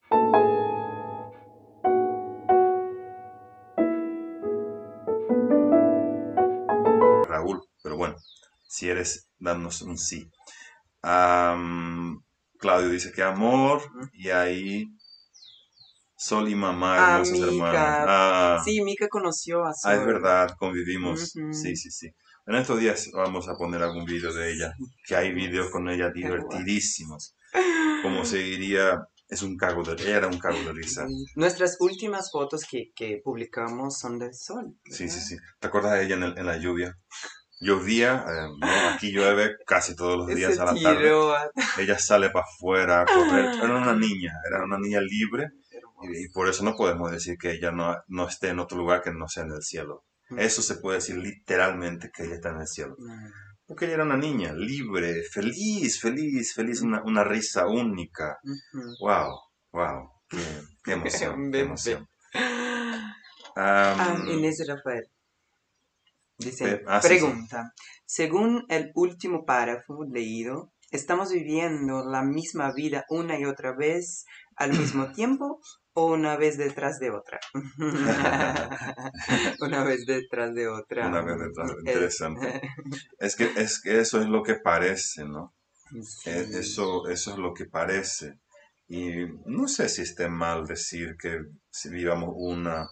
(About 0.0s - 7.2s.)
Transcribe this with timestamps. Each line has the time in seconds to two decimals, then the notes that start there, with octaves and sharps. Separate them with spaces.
0.11 A4 A5
0.34 G#4 G#5
1.84 F#4 F#5
2.49 F#4 F#5
3.78 E4 E5
4.42 G#4
5.07 A4
5.29 B3 B4
5.50 D4 D5
5.72 E4 E5
6.37 F#4 F#5
6.69 G#4 G#5
6.85 A4 A5
7.01 B4 B5